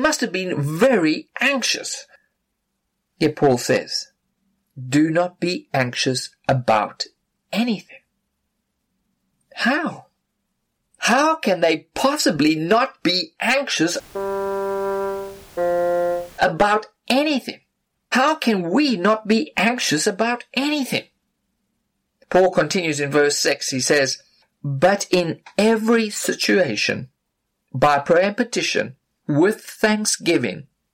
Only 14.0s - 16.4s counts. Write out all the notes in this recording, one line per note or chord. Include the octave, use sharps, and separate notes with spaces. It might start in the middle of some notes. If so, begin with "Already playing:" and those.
G3
F3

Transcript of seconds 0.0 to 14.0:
must have been very anxious. Yet Paul says, do not be anxious about anything. How? How can they possibly not be anxious